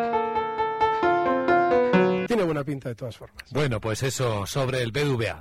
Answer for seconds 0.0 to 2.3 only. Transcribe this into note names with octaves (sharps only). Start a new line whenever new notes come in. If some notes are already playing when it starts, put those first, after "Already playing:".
Already playing: A#3
A4
A4
A4
A4
F4
C4
F4
B3
F#3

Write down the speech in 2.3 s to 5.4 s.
Tiene buena pinta de todas formas. Bueno, pues eso sobre el BVA.